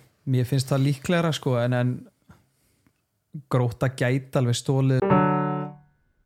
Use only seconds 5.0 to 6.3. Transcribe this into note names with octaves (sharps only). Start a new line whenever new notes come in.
G3
D3 F#3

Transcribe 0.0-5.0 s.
mér finnst það líklegra sko, en, en gróta gæti alveg stólið